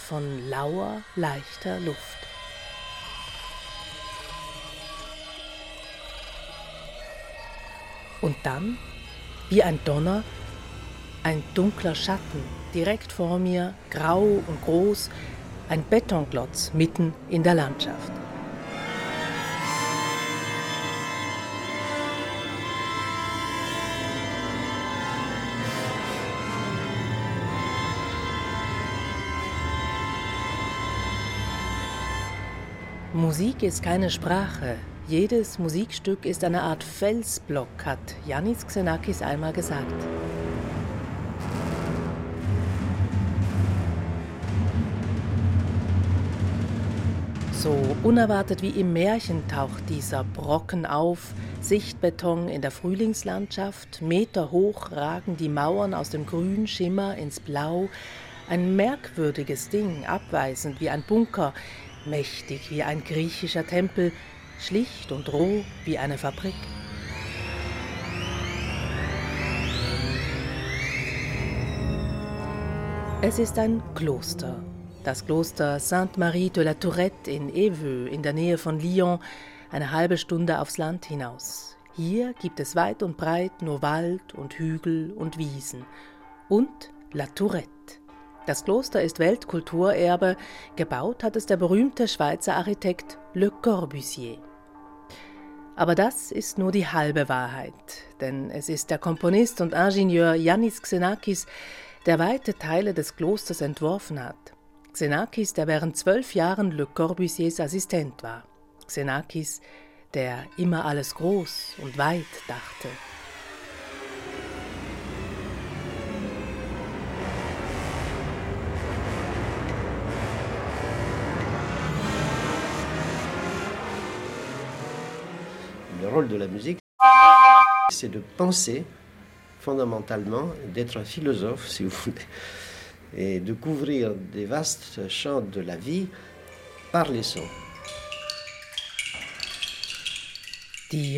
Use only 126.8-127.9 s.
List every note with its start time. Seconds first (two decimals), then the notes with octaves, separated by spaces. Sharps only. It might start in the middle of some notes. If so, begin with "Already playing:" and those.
127.01 G5 C6 D#6